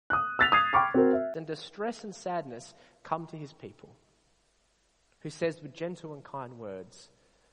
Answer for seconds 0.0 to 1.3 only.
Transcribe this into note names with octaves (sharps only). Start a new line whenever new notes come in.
D#6 F#6
E6 F#6 A6 B6 F7
D#6 G#6 C7
G5 B5 C#6 D6 F6
C4 F#4 A#4
E5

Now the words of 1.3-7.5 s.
and distress and sadness come to his people, who says with gentle and kind words,